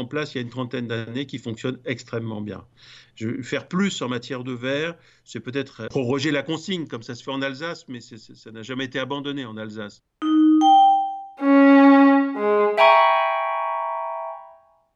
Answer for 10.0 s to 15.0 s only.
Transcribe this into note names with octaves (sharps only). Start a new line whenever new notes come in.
D#4
G5
C#4
G#3
E5 G5 G#5 A#5 B5 C#6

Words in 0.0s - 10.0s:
place il y a une trentaine d'années qui fonctionne extrêmement bien. Je faire plus en matière de verre, c'est peut-être proroger la consigne comme ça se fait en Alsace, mais ça n'a jamais été abandonné en Alsace.